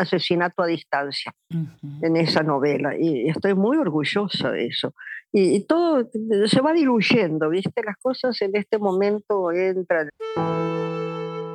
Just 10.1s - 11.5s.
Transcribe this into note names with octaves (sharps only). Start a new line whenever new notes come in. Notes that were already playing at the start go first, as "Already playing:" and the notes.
A4
E3 G5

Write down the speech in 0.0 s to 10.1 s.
asesinato a distancia en esa novela y estoy muy orgullosa de eso. Y, todo se va diluyendo, ¿viste? Las cosas en este momento entran